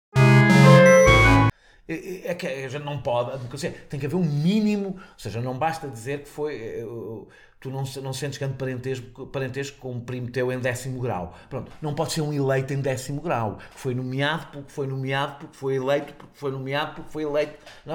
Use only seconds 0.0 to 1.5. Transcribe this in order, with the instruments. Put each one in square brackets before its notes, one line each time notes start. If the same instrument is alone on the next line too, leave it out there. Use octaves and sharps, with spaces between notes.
[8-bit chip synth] C3 [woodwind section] G#3 E4 G#4
[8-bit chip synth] C#3 F#3
[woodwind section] A4 C5
[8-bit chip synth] B6
[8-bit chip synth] G#1 A2 [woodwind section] C#6
[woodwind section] A3 C#4 B4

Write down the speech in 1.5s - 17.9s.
É, é, é que a gente não pode, a democracia tem que haver um mínimo, ou seja, não basta dizer que foi, eh, tu não, não sentes grande parentesco, parentesco com um primo teu em décimo grau. Pronto, não pode ser um eleito em décimo grau. Foi nomeado porque foi nomeado, porque foi eleito, porque foi nomeado, porque foi eleito na